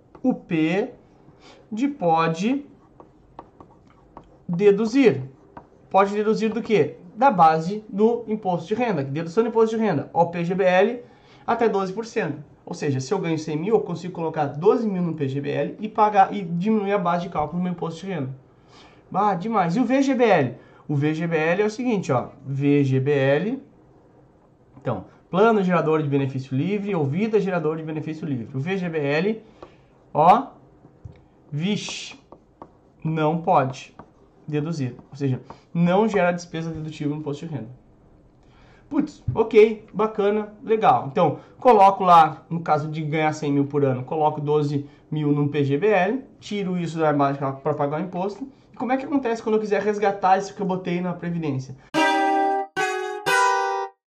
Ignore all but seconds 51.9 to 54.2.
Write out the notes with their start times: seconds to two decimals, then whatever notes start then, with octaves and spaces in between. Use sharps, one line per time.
51.94 C#4 D#4 G4
52.77 F#4 G#4
53.26 G4 A#4 B4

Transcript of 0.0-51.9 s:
o P de pode deduzir. Pode deduzir do quê? Da base do imposto de renda. Dedução do imposto de renda, o PGBL, até 12%. Ou seja, se eu ganho 100 mil, eu consigo colocar 12 mil no PGBL e pagar e diminuir a base de cálculo do meu imposto de renda. Ah, demais. E o VGBL? O VGBL é o seguinte, ó. VGBL. Então, plano gerador de benefício livre ou vida gerador de benefício livre. O VGBL, ó, vixe, não pode deduzir. Ou seja, não gera despesa dedutível no imposto de renda. Putz, ok, bacana, legal. Então, coloco lá, no caso de ganhar 100 mil por ano, coloco 12 mil no PGBL, tiro isso da margem para pagar o imposto. E como é que acontece quando eu quiser resgatar isso que eu botei na Previdência?